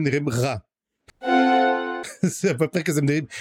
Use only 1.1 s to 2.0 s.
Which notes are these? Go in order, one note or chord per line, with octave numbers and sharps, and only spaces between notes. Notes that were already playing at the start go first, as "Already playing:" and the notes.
C4 F4 A4 F#5